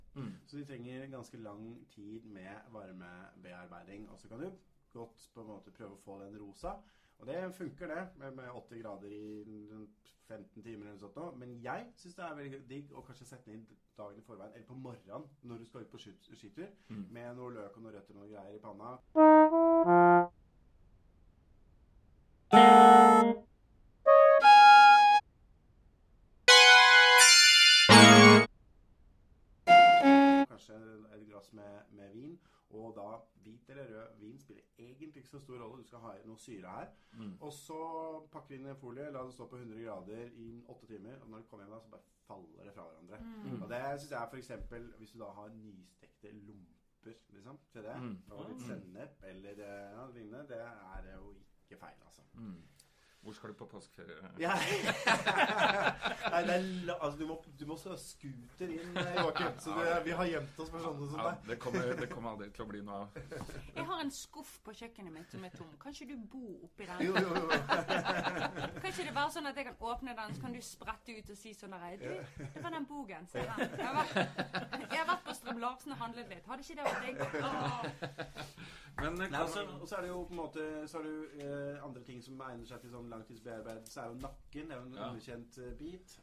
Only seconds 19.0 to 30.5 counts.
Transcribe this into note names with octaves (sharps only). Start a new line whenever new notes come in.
D#4
E4
F3
G#3 A#3 A4 F#5
C#5 D#5
G#5 F6
B4 F#5 G#5 C6
F6 F#6 A6 C7 D7 D#7
A2 G#3 A#3 C#6 C#7
F5
C#4